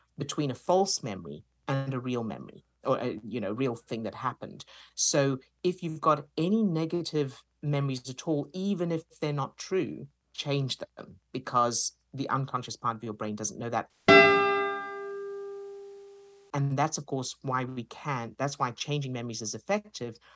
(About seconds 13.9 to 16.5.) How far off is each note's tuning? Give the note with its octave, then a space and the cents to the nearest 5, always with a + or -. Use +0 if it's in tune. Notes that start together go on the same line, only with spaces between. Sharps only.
G4 +30 E5 +40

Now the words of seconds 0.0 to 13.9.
between a false memory and a real memory or a, you know, real thing that happened. So if you've got any negative memories at all, even if they're not true, change them because the unconscious part of your brain doesn't know that.